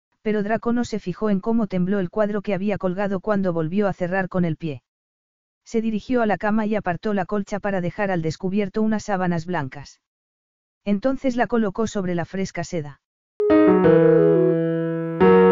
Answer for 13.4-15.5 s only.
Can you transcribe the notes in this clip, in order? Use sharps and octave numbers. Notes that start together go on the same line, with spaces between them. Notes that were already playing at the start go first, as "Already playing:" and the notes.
Already playing: G#4
D#4
F#3
E3 A#4
A#4
G#4
F#4
F#3 A#4